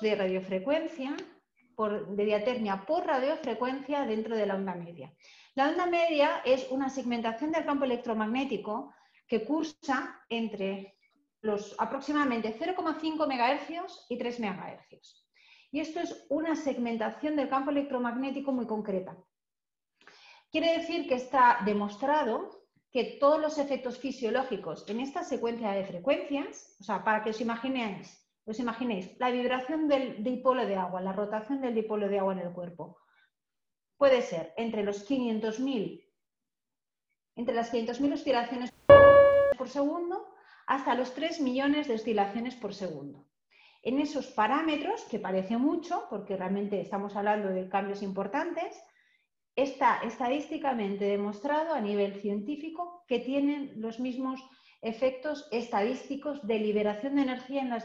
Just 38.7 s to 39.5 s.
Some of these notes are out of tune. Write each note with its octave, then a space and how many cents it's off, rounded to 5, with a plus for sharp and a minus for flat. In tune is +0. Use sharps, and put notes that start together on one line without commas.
C#5 +25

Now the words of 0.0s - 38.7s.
de radiofrecuencia por, de diatermia por radiofrecuencia dentro de la onda media. La onda media es una segmentación del campo electromagnético que cursa entre los aproximadamente 0,5 MHz y 3 MHz. Y esto es una segmentación del campo electromagnético muy concreta. Quiere decir que está demostrado que todos los efectos fisiológicos en esta secuencia de frecuencias, o sea, para que os imaginéis, os imaginéis la vibración del dipolo de agua, la rotación del dipolo de agua en el cuerpo, puede ser entre los 500.000 entre las 500.000 oscilaciones